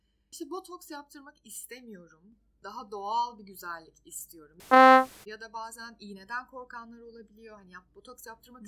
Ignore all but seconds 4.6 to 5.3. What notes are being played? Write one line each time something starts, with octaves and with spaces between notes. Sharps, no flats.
C4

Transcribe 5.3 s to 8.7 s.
Ya da bazen iğneden korkanlar olabiliyor. Hani yap, botoks yaptırmak Hı-hı.